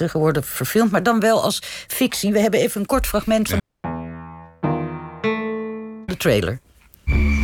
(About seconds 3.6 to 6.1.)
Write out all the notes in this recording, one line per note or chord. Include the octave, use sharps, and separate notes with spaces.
E2
E2 D#3 F4
A3